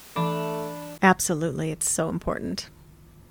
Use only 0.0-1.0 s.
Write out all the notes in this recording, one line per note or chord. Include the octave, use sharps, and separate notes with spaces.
E3 A3 D4 B5 D6